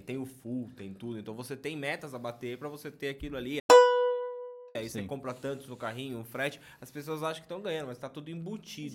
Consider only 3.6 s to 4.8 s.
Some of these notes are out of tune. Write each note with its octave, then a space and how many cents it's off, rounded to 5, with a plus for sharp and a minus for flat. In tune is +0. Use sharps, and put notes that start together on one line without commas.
B4 -5